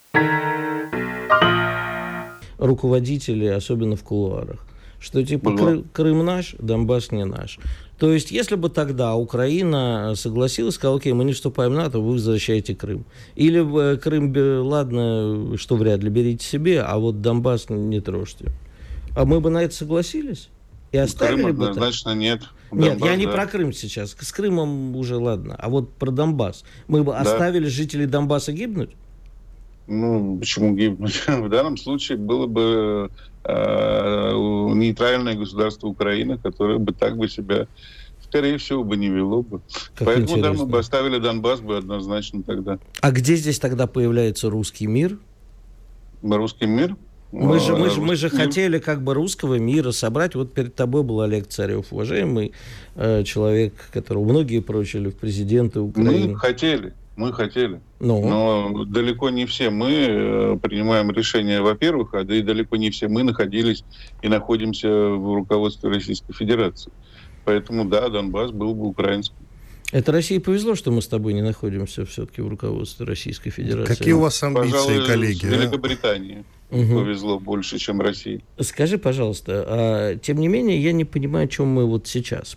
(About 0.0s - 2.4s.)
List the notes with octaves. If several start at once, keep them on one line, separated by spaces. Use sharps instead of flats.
D3 D#3 A#5 G#6 B6
B1
D#5 C6 D6 F6
A#1 F4 D#6 F#7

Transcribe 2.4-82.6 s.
руководители, особенно в кулуарах. Что типа Кры, Крым наш, Донбасс не наш. То есть, если бы тогда Украина согласилась, сказала, окей, мы не вступаем в НАТО, вы возвращаете Крым. Или бы Крым, ладно, что вряд ли, берите себе, а вот Донбасс не трожьте. А мы бы на это согласились? И оставили Крым бы однозначно так? нет. Донбасс, нет, я не да. про Крым сейчас. С Крымом уже ладно. А вот про Донбасс. Мы бы да. оставили жителей Донбасса гибнуть? Ну, почему гибнуть? В данном случае было бы э, нейтральное государство Украины, которое бы так бы себя, скорее всего, бы не вело бы. Как Поэтому, интересно. да, мы бы оставили Донбасс бы однозначно тогда. А где здесь тогда появляется русский мир? Русский мир? Мы же, мы, же, мы же хотели как бы русского мира собрать. Вот перед тобой был Олег Царев, уважаемый э, человек, которого многие прочили в президенты Украины. Мы хотели. Мы хотели. Ну. Но далеко не все мы э, принимаем решения, во-первых, а да и далеко не все мы находились и находимся в руководстве Российской Федерации. Поэтому, да, Донбасс был бы украинским. Это России повезло, что мы с тобой не находимся все-таки в руководстве Российской Федерации. Какие у вас амбиции, Пожалуй, коллеги? Великобритании. А? Угу. повезло больше, чем России. Скажи, пожалуйста, а, тем не менее, я не понимаю, о чем мы вот сейчас.